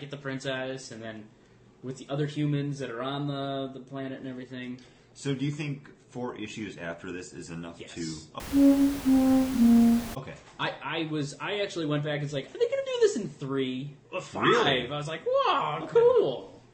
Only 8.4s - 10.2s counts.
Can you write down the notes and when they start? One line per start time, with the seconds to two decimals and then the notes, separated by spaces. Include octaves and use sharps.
8.53 C#4
9.05 C4
9.54 A3
9.57 A#3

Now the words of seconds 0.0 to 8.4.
get the princess, and then with the other humans that are on the the planet and everything. So do you think four issues after this is enough Yes. to?